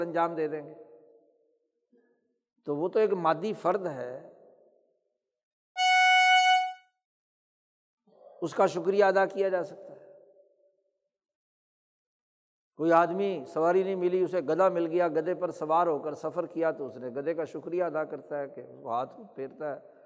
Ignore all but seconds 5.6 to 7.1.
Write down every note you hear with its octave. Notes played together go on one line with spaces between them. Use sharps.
F#5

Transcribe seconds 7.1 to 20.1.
اس کا شکریہ ادا کیا جا سکتا ہے۔ کوئی آدمی سواری نہیں ملی، اسے گدا مل گیا گدے پر سوار ہو کر سفر کیا تو اس نے گدے کا شکریہ ادا کرتا ہے کہ وہ ہاتھ پھیرتا ہے۔